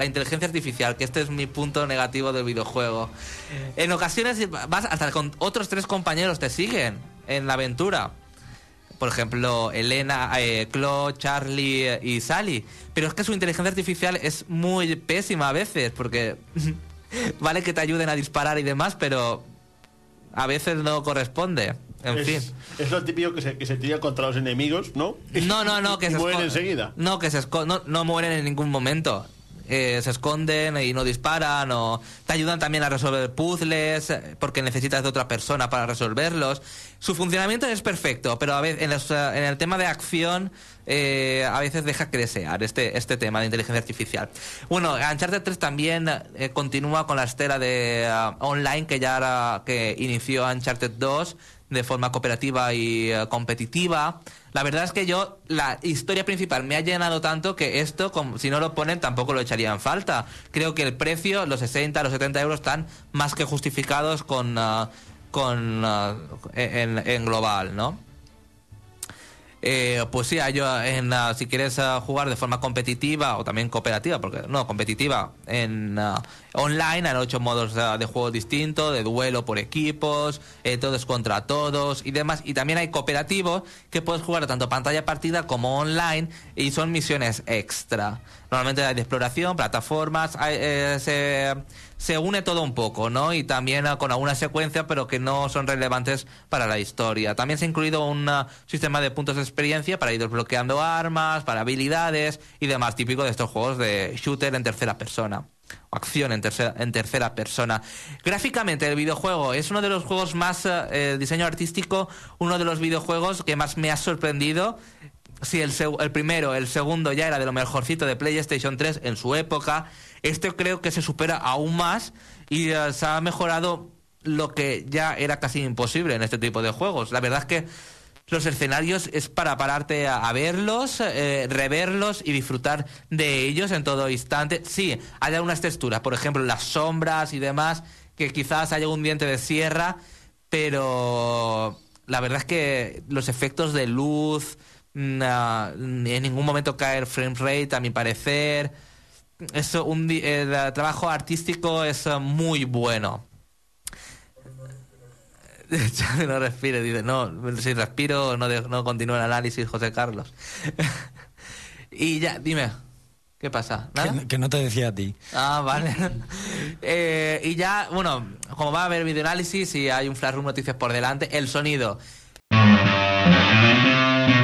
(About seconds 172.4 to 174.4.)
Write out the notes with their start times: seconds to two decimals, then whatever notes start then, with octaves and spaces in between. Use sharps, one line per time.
172.52 A2
172.62 G#2
172.74 G2
172.85 G2
173.25 F2
173.32 F#2
173.40 G2
173.51 A2
173.62 A#2
173.73 B2
173.84 C3
174.28 B2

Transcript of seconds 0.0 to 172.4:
La inteligencia artificial, que este es mi punto negativo del videojuego. En ocasiones vas hasta con otros tres compañeros te siguen en la aventura. Por ejemplo, Elena, eh, Chloe, Charlie eh, y Sally. Pero es que su inteligencia artificial es muy pésima a veces, porque vale que te ayuden a disparar y demás, pero a veces no corresponde. En es, fin. es lo típico que se, que se tira contra los enemigos, ¿no? No, no, no, que se mueren enseguida. No, que se no, no mueren en ningún momento. Eh, se esconden y no disparan o te ayudan también a resolver puzzles eh, porque necesitas de otra persona para resolverlos. Su funcionamiento es perfecto, pero a veces en, los, eh, en el tema de acción eh, a veces deja que desear este, este tema de inteligencia artificial. Bueno, Uncharted 3 también continúa con la estela de ah, online que ya que inició Uncharted 2 de forma cooperativa y eh, competitiva. La verdad es que yo, la historia principal me ha llenado tanto que esto, como, si no lo ponen, tampoco lo echaría en falta. Creo que el precio, los 60, los 70 euros, están más que justificados con, ah, con en, en global, ¿no? Eh, pues sí, hay, ah, en, si quieres ah, jugar de forma competitiva o también cooperativa, porque no, competitiva, en ah, online hay ocho modos de juego distintos, de duelo por equipos, eh, todos contra todos y demás. Y también hay cooperativo que puedes jugar tanto pantalla partida como online y son misiones extra. Normalmente hay de exploración, plataformas, eh, se, se une todo un poco, ¿no? Y también ah, con algunas secuencias, pero que no son relevantes para la historia. También se ha incluido un ah, sistema de puntos de experiencia para ir desbloqueando armas, para habilidades y demás, típico de estos juegos de shooter en tercera persona. O acción en tercera, en tercera persona. Gráficamente, el videojuego es uno de los juegos más. eh, eh, diseño artístico, uno de los videojuegos que más me ha sorprendido. Si el, el primero, el segundo ya era de lo mejorcito de PlayStation 3 en su época, este creo que se supera aún más y eh, se ha mejorado lo que ya era casi imposible en este tipo de juegos. La verdad es que los escenarios es para pararte a, a verlos, eh, reverlos y disfrutar de ellos en todo instante. Sí, hay algunas texturas, por ejemplo, las sombras y demás, que quizás haya un diente de sierra, pero la verdad es que los efectos de luz, ah, en ningún momento cae el frame rate, a mi parecer. Eso, un, el eh, trabajo artístico es muy bueno. No respire, dice, no, si respiro no, de- no continúa el análisis, José Carlos. y ya, dime, ¿qué pasa? ¿Nada? Que, que no te decía a ti. Ah, vale. Eh, y ya, bueno, como va a haber videoanálisis y hay un flash room noticias por delante, el sonido.